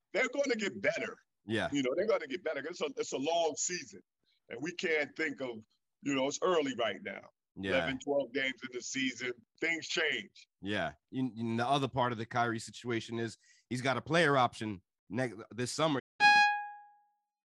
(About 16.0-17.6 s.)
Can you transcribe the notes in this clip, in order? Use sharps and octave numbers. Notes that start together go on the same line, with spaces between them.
G#5